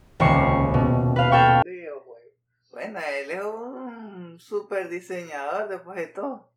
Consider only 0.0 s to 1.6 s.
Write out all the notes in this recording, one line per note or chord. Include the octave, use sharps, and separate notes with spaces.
D#1 C#2 C3 C#6 C7
B2
B4 F5
A4 F5 G5 C#6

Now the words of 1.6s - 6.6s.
de videojuegos. Bueno, él es un super diseñador después de todo.